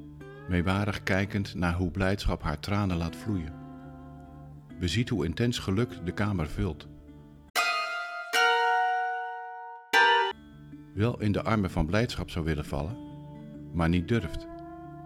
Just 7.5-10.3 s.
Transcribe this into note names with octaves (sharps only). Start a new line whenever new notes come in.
E5 F5 D#6
A#4 F#5 F6
G4 A#4 B4 A5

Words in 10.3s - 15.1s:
Wel in de armen van blijdschap zou willen vallen, maar niet durft.